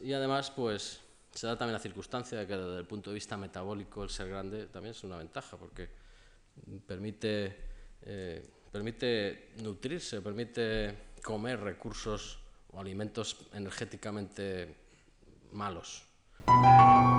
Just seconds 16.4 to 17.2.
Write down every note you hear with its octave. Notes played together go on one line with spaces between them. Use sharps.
B2 B5
G5
B2 C#6
C#6